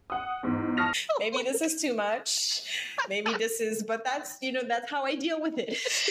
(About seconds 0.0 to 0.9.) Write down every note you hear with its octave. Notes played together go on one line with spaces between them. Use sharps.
F#5 D#6
E2 G#2
A5 C#6 D#6 F6 A#6 F7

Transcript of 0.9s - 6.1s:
maybe this is too much maybe this is but that's you know that's how i deal with it.